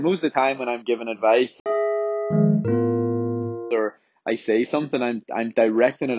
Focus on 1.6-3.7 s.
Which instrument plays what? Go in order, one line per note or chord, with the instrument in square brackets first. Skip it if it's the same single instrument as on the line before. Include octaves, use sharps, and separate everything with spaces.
[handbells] G#4 E5
[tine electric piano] D#3 F3 G#3
[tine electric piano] A2 B3 [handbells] F4 A#4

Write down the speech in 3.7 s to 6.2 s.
or I say something, I'm, I'm directing it